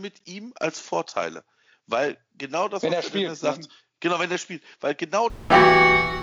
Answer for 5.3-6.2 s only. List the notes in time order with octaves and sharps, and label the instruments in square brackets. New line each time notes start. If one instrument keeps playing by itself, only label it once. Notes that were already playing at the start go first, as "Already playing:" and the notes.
[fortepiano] E3 G4 [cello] F#4